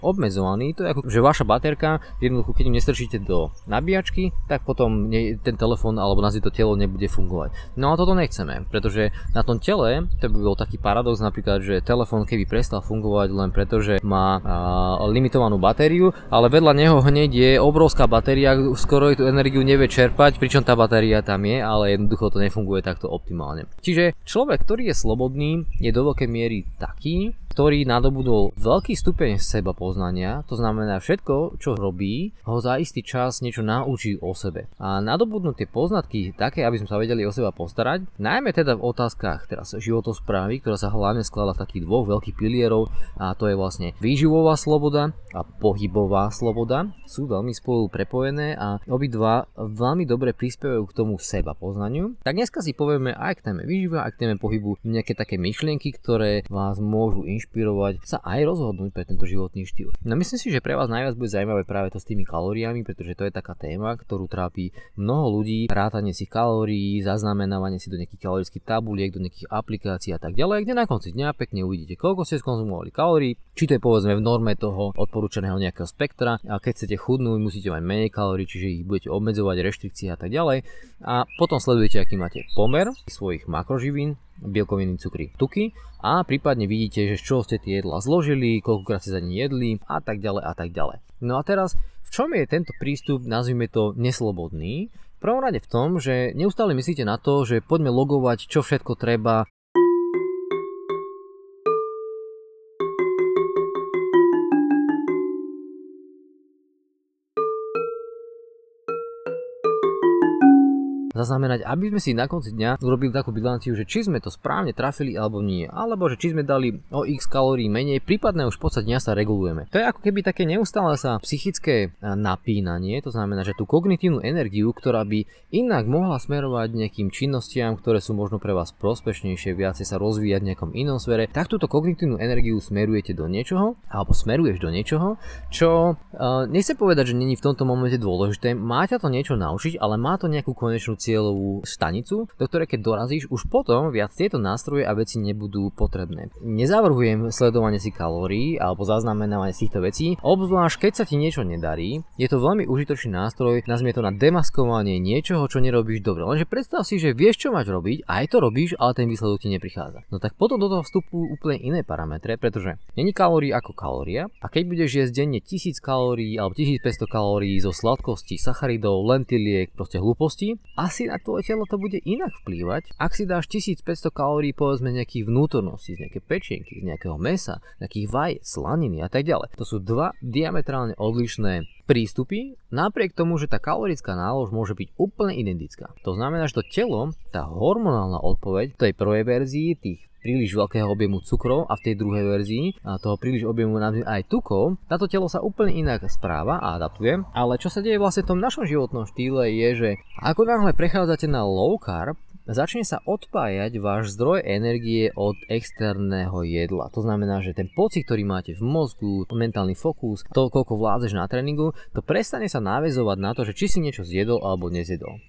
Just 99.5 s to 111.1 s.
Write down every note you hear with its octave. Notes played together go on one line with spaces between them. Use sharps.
F4
F#4
G4
G4
A4
G4
F#4
F#4
G4
G4
G4
F#4
F4
D#4
D4
D4
D#4
F#4
A4
A#4
A#4
B4
A4
G4
F4
D#4
C#4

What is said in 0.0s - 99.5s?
obmedzovaní. To je ako, že vaša baterka, jednoducho, keď ju nestrčíte do nabíjačky, tak potom ne, ten telefón alebo nazvi to telo nebude fungovať. No a toto nechceme, pretože na tom tele, to by bol taký paradox napríklad, že telefón keby prestal fungovať len preto, že má a, limitovanú batériu, ale vedľa neho hneď je obrovská batéria, skoro tú energiu nevie čerpať, pričom tá batéria tam je, ale jednoducho to nefunguje takto optimálne. Čiže človek, ktorý je slobodný, je do veľkej miery taký, ktorý nadobudol veľký stupeň seba poznania, to znamená všetko, čo robí, ho za istý čas niečo naučí o sebe. A nadobudnú tie poznatky také, aby sme sa vedeli o seba postarať, najmä teda v otázkach teraz životosprávy, ktorá sa hlavne skladá v takých dvoch veľkých pilierov, a to je vlastne výživová sloboda a pohybová sloboda, sú veľmi spolu prepojené a obidva veľmi dobre prispievajú k tomu seba poznaniu. Tak dneska si povieme aj k téme výživa, aj k téme pohybu nejaké také myšlienky, ktoré vás môžu inšpirovať inšpirovať sa aj rozhodnúť pre tento životný štýl. No myslím si, že pre vás najviac bude zaujímavé práve to s tými kalóriami, pretože to je taká téma, ktorú trápi mnoho ľudí, rátanie si kalórií, zaznamenávanie si do nejakých kalorických tabuliek, do nejakých aplikácií a tak ďalej, kde na konci dňa pekne uvidíte, koľko ste skonzumovali kalórií, či to je povedzme v norme toho odporúčaného nejakého spektra a keď chcete chudnúť, musíte mať menej kalórií, čiže ich budete obmedzovať, reštrikcie a tak ďalej. A potom sledujete, aký máte pomer svojich makroživín bielkoviny, cukry, tuky a prípadne vidíte, že z čoho ste tie jedla zložili, koľkokrát ste za ne jedli a tak ďalej a tak ďalej. No a teraz, v čom je tento prístup, nazvime to neslobodný? Prvom rade v tom, že neustále myslíte na to, že poďme logovať, čo všetko treba